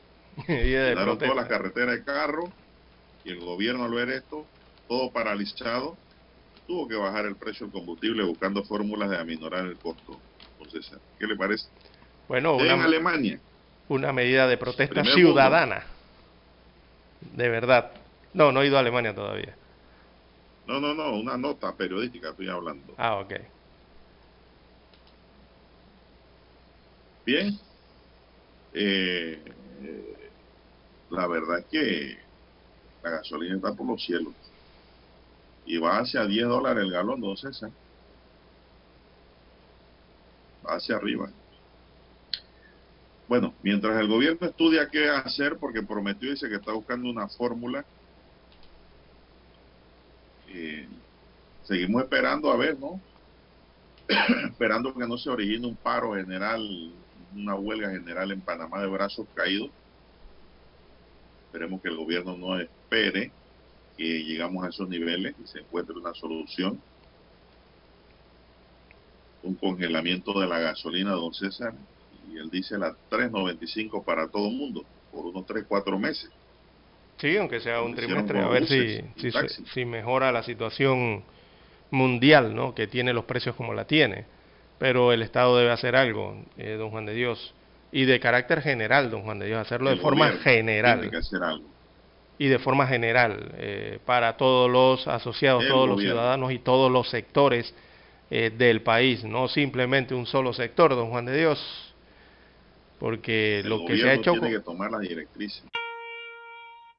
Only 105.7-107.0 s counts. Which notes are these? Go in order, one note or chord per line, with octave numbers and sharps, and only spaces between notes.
A#4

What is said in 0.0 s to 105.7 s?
Todas las protesta. carreteras de carro y el gobierno al ver esto, todo paralizado, tuvo que bajar el precio del combustible buscando fórmulas de aminorar el costo. Don César, ¿qué le parece? Bueno, en una, Alemania, una medida de protesta Primer ciudadana. De verdad. No, no he ido a Alemania todavía. no, no, no, una nota periodística estoy hablando. Ah, ok. Bien. Eh, eh, la verdad es que la gasolina está por los cielos. Y va hacia 10 dólares el galón, don César. Va hacia arriba. Bueno, mientras el gobierno estudia qué hacer, porque prometió, dice que está buscando una fórmula, eh, seguimos esperando a ver, ¿no? esperando que no se origine un paro general, una huelga general en Panamá de brazos caídos. Esperemos que el gobierno no espere que llegamos a esos niveles y se encuentre una solución. Un congelamiento de la gasolina, don César, y él dice la 3.95 para todo el mundo, por unos 3, 4 meses. Sí, aunque sea un trimestre, a ver buses si, si, mejora la situación mundial, ¿no? Que tiene los precios como la tiene. Pero el Estado debe hacer algo, eh, don Juan de Dios. Y de carácter general, don Juan de Dios, hacerlo de El forma general. Tiene que hacer algo. y de forma general eh, para todos los asociados, El todos los ciudadanos y todos los sectores eh, del país, no simplemente un solo sector, don Juan de Dios, porque El lo que se ha hecho tiene con, que tomar las directrices.